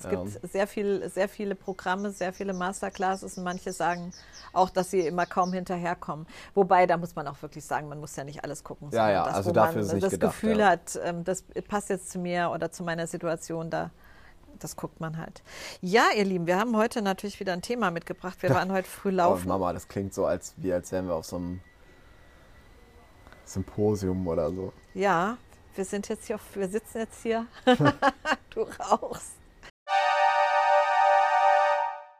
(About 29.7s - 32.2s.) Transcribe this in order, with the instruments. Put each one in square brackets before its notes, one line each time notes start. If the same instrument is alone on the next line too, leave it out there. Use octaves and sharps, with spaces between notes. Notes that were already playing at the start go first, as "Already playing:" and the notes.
[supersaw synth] D5 F#5 G5 A5 A#5 D#6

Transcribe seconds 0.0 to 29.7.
Es gibt sehr, viel, sehr viele Programme, sehr viele Masterclasses und manche sagen auch, dass sie immer kaum hinterherkommen. Wobei, da muss man auch wirklich sagen, man muss ja nicht alles gucken. Ja, ja, das, also dafür man ist nicht das gedacht, Gefühl ja. hat, ähm, das passt jetzt zu mir oder zu meiner Situation, da das guckt man halt. Ja, ihr Lieben, wir haben heute natürlich wieder ein Thema mitgebracht. Wir waren heute früh Oh, laufen. Mama, das klingt so, als, wie als wären wir auf so einem Symposium oder so. Ja, wir sind jetzt hier, auf, wir sitzen jetzt hier. du rauchst.